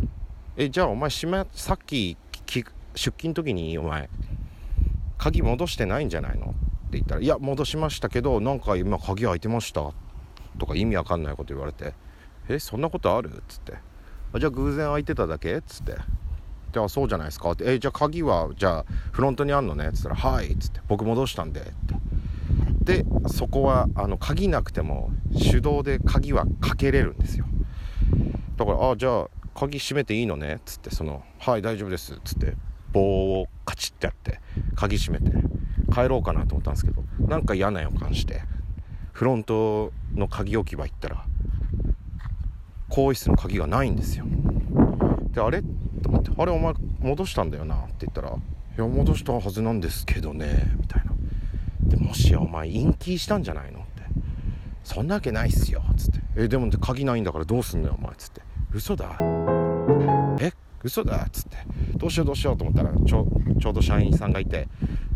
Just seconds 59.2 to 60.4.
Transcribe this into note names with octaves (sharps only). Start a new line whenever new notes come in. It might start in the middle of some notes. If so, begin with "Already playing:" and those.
Already playing: E2 E5
E2 C5
F#1 A4
G#5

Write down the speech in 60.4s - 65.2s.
え？嘘だ」っつって「どうしようどうしよう」と思ったらちょちょうど社員さんがいて